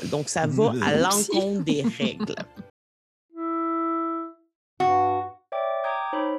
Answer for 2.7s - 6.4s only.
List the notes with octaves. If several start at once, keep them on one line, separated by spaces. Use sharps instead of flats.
E4
G2 F#4
C#5 D5 E5 G5 D6
G5 A#5 D6 D#6 G6 G#6
D#4 C5 C#5 B5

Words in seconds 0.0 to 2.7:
Donc, ça va à l'encontre des règles.